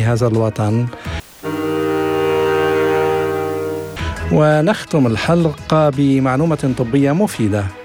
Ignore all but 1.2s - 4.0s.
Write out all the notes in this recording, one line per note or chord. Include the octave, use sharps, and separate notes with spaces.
G2 D#3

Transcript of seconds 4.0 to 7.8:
ونختم الحلقة بمعلومة طبية مفيدة.